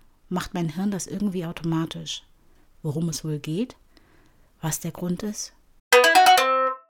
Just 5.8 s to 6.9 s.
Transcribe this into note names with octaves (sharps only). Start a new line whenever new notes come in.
B3
E4
F#4
F#4
C4